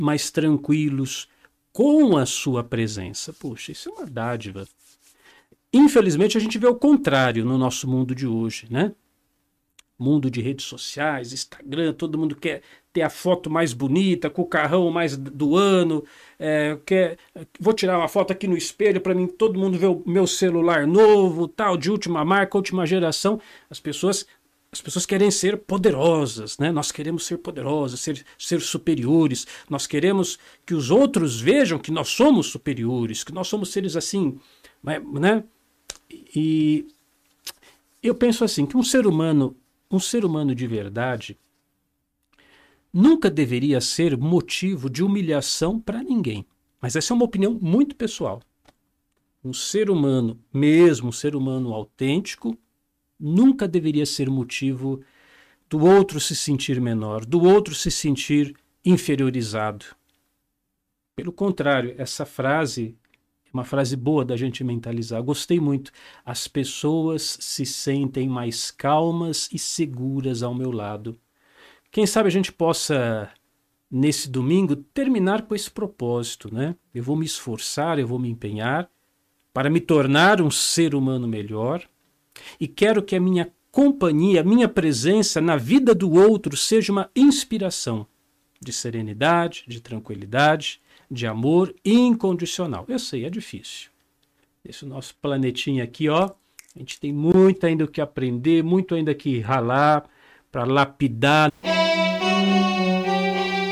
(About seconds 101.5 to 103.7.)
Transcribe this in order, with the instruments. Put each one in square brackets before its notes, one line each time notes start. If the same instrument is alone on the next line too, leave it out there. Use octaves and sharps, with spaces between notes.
[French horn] F#3 [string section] E4
[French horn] F#3
[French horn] G3 [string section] F#4
[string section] F#4
[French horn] F#3
[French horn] F#3 [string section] G4
[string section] G4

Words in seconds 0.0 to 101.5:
mais tranquilos com a sua presença. Puxa, isso é uma dádiva. Infelizmente, a gente vê o contrário no nosso mundo de hoje, né? Mundo de redes sociais, Instagram, todo mundo quer ter a foto mais bonita, com o carrão mais do ano. É, quer, vou tirar uma foto aqui no espelho para mim todo mundo ver o meu celular novo, tal, de última marca, última geração. As pessoas as pessoas querem ser poderosas, né? Nós queremos ser poderosas, ser, ser superiores. Nós queremos que os outros vejam que nós somos superiores, que nós somos seres assim, né? E eu penso assim que um ser humano, um ser humano de verdade, nunca deveria ser motivo de humilhação para ninguém. Mas essa é uma opinião muito pessoal. Um ser humano, mesmo um ser humano autêntico, nunca deveria ser motivo do outro se sentir menor, do outro se sentir inferiorizado. Pelo contrário, essa frase uma frase boa da gente mentalizar. Gostei muito. As pessoas se sentem mais calmas e seguras ao meu lado. Quem sabe a gente possa, nesse domingo, terminar com esse propósito, né? Eu vou me esforçar, eu vou me empenhar para me tornar um ser humano melhor e quero que a minha companhia, a minha presença na vida do outro seja uma inspiração de serenidade, de tranquilidade, de amor incondicional. Eu sei, é difícil. Esse nosso planetinha aqui, ó, a gente tem muito ainda o que aprender, muito ainda que ralar para lapidar